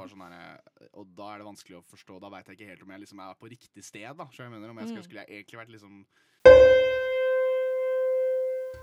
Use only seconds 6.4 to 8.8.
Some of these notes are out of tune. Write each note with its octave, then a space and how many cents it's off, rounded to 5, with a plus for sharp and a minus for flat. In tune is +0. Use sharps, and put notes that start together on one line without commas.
C5 -20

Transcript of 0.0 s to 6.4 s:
var sånn her, og da er det vanskelig å forstå. Da veit jeg ikke helt om jeg liksom er på riktig sted. Da, så jeg mener, om jeg skulle, skulle jeg egentlig vært liksom